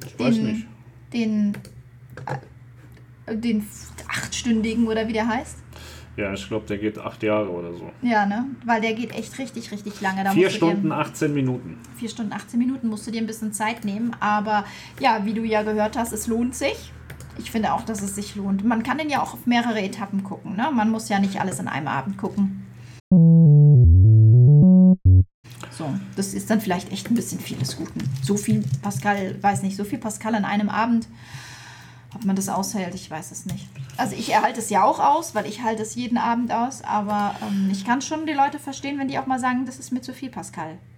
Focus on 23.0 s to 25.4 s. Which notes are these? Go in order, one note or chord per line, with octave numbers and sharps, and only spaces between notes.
F#3
E3
D3
B2
E2
F#2
A2
B2
D3
F#3
F#2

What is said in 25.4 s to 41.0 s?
So, das ist dann vielleicht echt ein bisschen viel des Guten. So viel Pascal, weiß nicht, so viel Pascal an einem Abend. Ob man das aushält, ich weiß es nicht. Also ich erhalte es ja auch aus, weil ich halte es jeden Abend aus. Aber ähm, ich kann schon die Leute verstehen, wenn die auch mal sagen, das ist mir zu viel Pascal